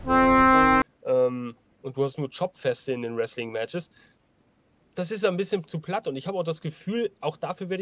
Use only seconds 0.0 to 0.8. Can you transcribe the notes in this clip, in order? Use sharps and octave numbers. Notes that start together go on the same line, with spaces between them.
F2 C4
D#3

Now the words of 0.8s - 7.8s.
Ähm, und du hast nur Chopfeste in den Wrestling-Matches das ist ein bisschen zu platt und ich habe auch das Gefühl, auch dafür werde